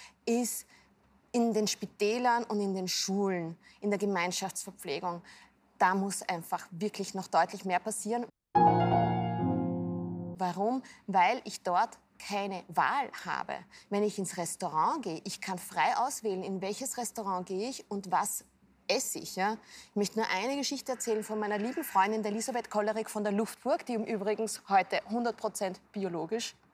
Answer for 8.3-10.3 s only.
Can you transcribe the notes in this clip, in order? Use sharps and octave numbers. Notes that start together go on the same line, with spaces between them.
A#2 F3 A#3 D#4 G#5
F#5
F5
F#5
G#2 F3 C4 D#4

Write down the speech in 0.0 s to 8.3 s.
ist in den Spitälern und in den Schulen, in der Gemeinschaftsverpflegung. Da muss einfach wirklich noch deutlich mehr passieren.